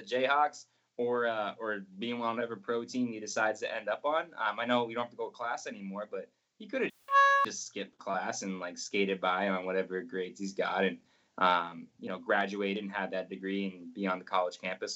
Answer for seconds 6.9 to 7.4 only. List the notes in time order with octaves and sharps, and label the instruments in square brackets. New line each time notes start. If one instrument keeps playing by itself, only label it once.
[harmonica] C#5